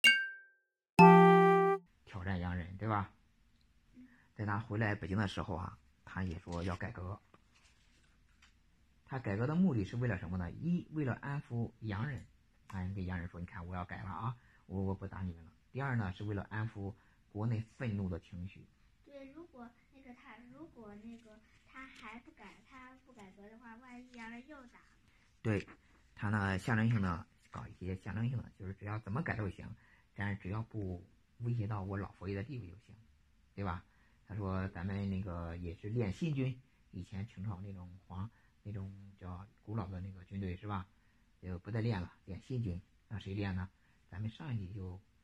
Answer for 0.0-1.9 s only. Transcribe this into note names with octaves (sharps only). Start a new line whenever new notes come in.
G6 C#7 F7
F3 G4 A5